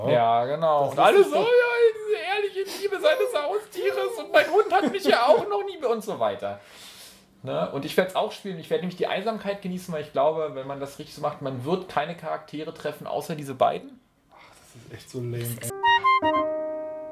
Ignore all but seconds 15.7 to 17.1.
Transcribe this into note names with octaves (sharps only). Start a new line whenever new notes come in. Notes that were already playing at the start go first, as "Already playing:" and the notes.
Already playing: G4
A#5
C6
D#4 A#5
C6
D#4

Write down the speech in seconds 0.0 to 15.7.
Ne? Ja, genau. Das Und alle ist so, ja, diese ehrliche Liebe seines Haustieres und mein Hund hat mich ja auch noch nie und so weiter. Ne? Und ich werde es auch spielen. Ich werde nämlich die Einsamkeit genießen, weil ich glaube, wenn man das richtig so macht, man wird keine Charaktere treffen, außer diese beiden. Das ist echt so lame, Was ey.